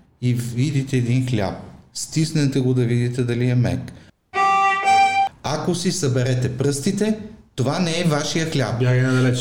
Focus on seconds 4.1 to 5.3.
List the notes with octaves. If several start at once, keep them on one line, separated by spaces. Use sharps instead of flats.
G4
G5